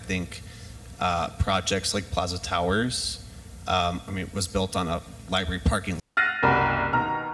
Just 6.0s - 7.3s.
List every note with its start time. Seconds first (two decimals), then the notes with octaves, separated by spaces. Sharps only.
6.17 F6 F#6 A6 A#6 C7 D#7
6.43 F#1 C2 F#4 A#4 D5 B5
6.93 D#2 B2 A#5 F6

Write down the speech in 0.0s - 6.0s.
think uh, projects like Plaza Towers um, I mean, it was built on a library parking